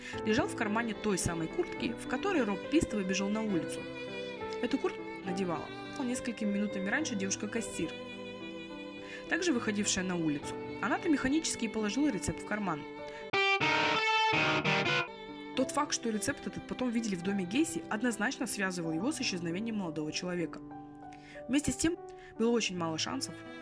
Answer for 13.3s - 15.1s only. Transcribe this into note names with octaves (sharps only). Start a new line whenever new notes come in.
G4
D3 D#4
A4 A5
D2 D#3
D#3 G3
F4 B4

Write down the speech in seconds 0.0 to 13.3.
лежал в кармане той самой куртки, в которой Роб Пист выбежал на улицу. Эту куртку надевала несколькими минутами раньше девушка-кассир, также выходившая на улицу. Она-то механически положила рецепт в карман.